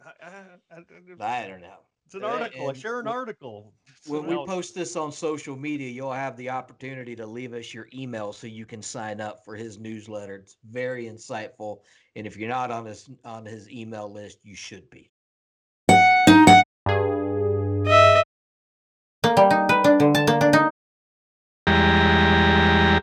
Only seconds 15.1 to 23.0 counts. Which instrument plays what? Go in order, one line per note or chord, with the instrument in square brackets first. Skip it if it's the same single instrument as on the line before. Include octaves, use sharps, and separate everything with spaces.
[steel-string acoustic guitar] F#5
D#4
F#5
[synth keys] G2 G#4
[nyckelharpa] D#5 E5
[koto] A#3
G3
D#4
B4
D4
D3
A5
A#3
D4
D#4
[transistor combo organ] E2 G3 G#3 G4 A#5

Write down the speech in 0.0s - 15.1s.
I- I- I- I don't know. It's an article. I And share an article. When we post this on social media, you'll have the opportunity to leave us your email so you can sign up for his newsletter. It's very insightful, and if you're not on his on his email list, you should be.